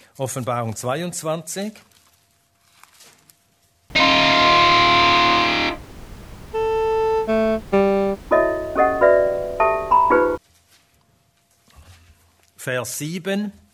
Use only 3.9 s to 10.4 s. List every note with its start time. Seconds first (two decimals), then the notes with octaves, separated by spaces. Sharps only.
3.96 D#4 F4
6.54 A4
7.28 A3
7.73 G3
8.31 E4 F#4 A4 C#5 D#5 E5
8.75 C#4 G4 A4 D#5 F#5
9.01 F#4 B4 D5 E5
9.60 G4 A4 E5 A5
9.91 G#5 A#5 B5
10.10 D#4 F4 G4 G#4 B4 C5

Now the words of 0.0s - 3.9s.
Offenbarung 22,